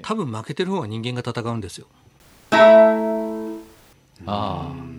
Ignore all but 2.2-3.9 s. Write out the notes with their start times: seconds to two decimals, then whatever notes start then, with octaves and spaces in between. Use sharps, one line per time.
2.52 A3 E4 A#5